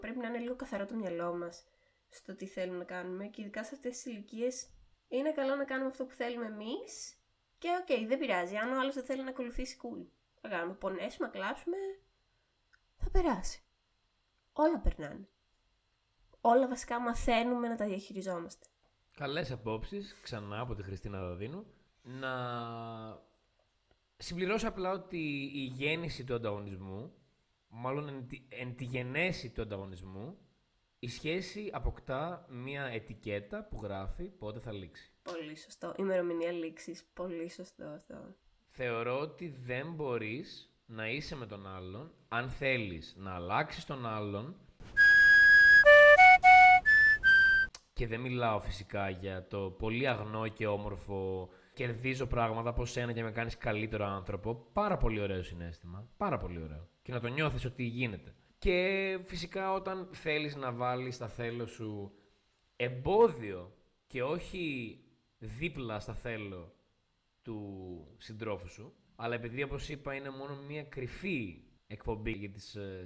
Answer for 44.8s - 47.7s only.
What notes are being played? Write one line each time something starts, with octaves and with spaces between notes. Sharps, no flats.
G#6
D5
F#5
F#5
A6
G6